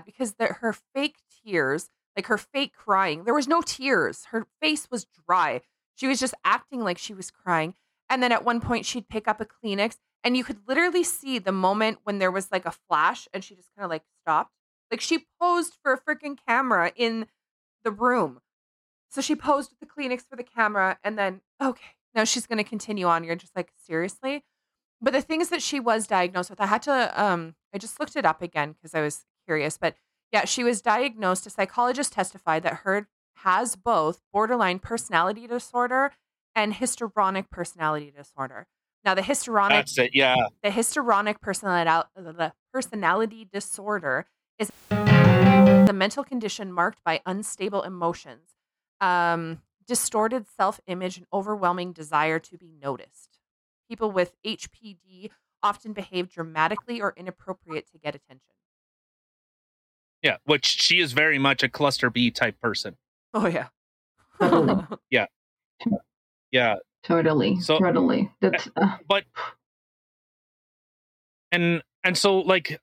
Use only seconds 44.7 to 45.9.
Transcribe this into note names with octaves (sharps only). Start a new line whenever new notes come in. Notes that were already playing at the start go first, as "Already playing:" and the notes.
G#3
C#3 F3 G#3
B2 F#3
G3 C4
G3